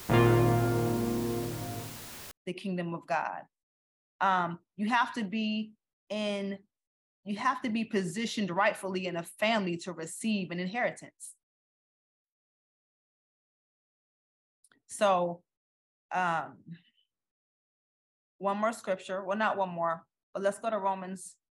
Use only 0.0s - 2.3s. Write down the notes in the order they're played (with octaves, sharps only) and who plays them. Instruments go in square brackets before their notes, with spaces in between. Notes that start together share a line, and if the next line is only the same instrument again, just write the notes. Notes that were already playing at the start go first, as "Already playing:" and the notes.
[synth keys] G#1 A#2 F4